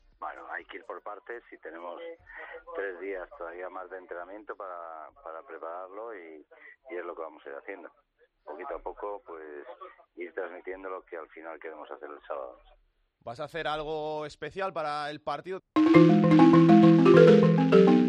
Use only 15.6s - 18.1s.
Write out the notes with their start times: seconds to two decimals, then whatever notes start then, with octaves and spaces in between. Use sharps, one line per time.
15.76 D#4
15.86 E4
15.94 E3 D#4 F4
16.09 G#3
16.24 E3
16.31 D#4
16.39 C4 E4
16.54 E3 E4
16.69 G#3 E4
16.83 E3 E4
16.98 C4
17.05 F4 G4
17.14 E3 A4 B4
17.27 G#3 G#4 A#4
17.43 E3
17.58 C4
17.72 F#3 G4 A4
17.87 B3 D#4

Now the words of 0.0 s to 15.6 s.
Bueno, hay que ir por partes y tenemos tres días todavía más de entrenamiento para, para prepararlo y, y es lo que vamos a ir haciendo poquito a poco, pues ir transmitiendo lo que al final queremos hacer el sábado. ¿Vas a hacer algo especial para el partido?